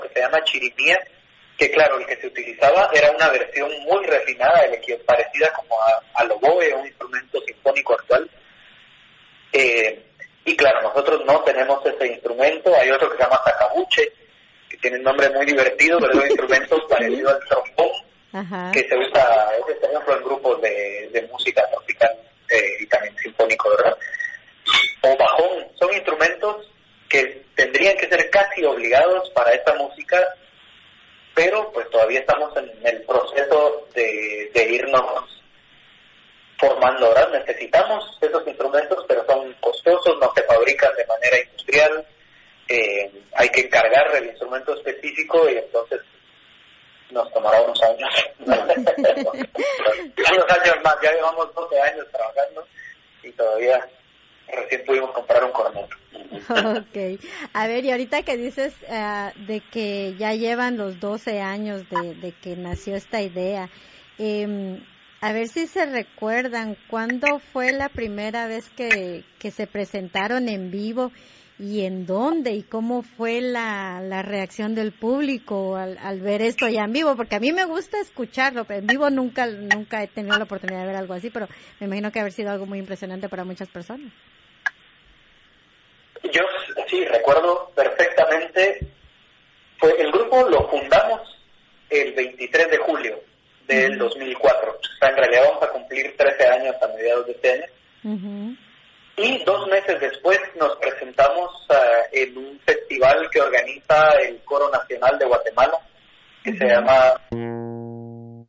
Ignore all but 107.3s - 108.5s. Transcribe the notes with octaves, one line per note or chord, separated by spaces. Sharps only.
A#2